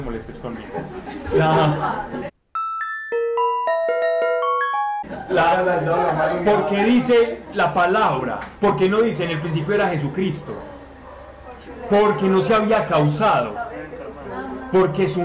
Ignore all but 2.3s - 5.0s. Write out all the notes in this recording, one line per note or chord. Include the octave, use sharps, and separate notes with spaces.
E6
A6
A#4
B5
E5
B4
E5
B4
C#6
G#6
G#5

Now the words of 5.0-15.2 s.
la- porque dice la palabra, porque no dice en el principio era Jesucristo, porque no se había causado, porque su